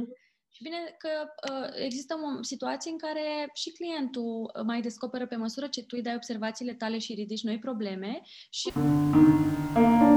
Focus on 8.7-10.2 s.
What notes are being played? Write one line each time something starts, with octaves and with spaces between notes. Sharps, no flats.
D3
D#3
A#3
D4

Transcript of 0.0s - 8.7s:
Mhm. Și bine că uh, există o situație în care și clientul uh, mai descoperă pe măsură ce tu îi dai observațiile tale și ridici noi probleme și uh-huh.